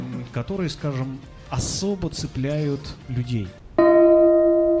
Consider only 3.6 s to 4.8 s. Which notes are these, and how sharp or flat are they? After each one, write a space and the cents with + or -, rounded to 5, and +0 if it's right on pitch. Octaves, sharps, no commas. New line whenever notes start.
F4 -40 D#5 +0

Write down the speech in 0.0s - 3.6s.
которые, скажем, особо цепляют людей?